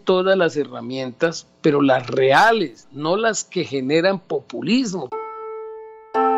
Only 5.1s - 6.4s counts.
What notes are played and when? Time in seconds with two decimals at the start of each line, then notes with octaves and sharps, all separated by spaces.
5.12 A4
6.14 A3 C4 A4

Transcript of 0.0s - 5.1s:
todas las herramientas, pero las reales, no las que generan populismo,